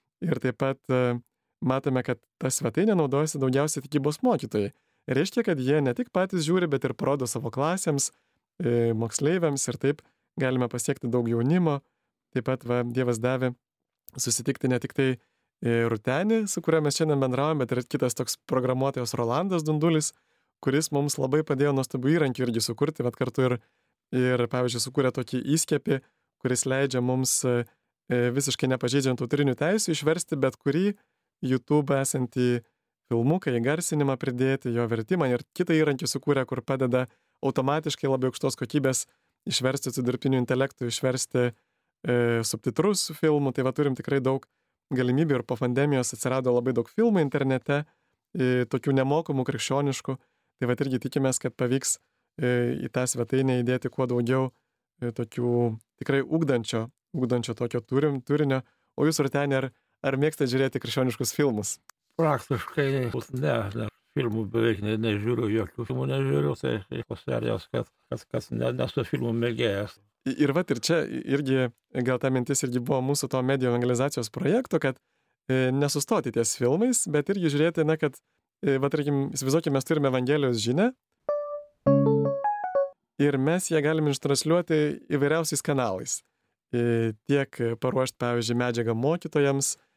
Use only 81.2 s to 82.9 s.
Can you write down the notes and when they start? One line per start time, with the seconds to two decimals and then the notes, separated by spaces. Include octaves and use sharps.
81.29 D5
81.86 C#3 G#3 C#4 C#5
82.06 A4
82.25 C#5
82.44 G#5
82.64 F#5
82.75 C#5